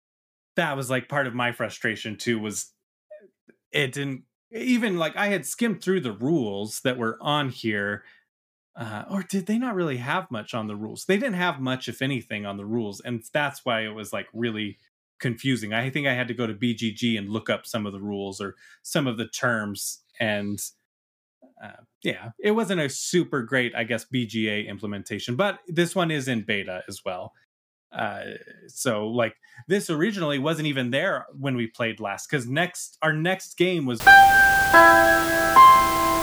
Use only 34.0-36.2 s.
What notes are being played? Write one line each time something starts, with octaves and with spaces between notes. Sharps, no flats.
G5
E4
C6